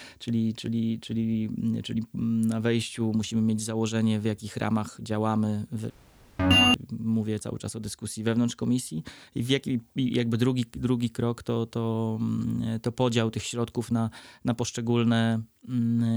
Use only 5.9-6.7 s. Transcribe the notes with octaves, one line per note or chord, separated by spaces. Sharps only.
F#2
B3 F7